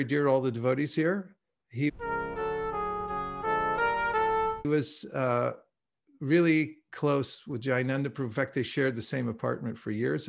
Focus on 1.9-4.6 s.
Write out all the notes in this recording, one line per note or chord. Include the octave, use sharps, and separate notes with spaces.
C#3 F3 G#3 A#4
D3 F#3 A4
A2 F#3 G#4
C#3 F#3 G#4
D3 F3 G#3 A4
A#2 G3 A#4
A2 F#3 A4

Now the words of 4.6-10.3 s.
was uh, really close with Jayananda. Fact, they shared the same apartment for years.